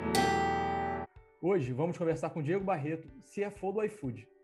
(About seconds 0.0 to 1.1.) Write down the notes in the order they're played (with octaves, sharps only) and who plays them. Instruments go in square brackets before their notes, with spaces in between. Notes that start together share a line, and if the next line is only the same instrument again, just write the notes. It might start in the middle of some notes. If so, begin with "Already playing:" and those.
Already playing: [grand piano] E2 B2 F#3 A3 E4
[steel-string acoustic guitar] G4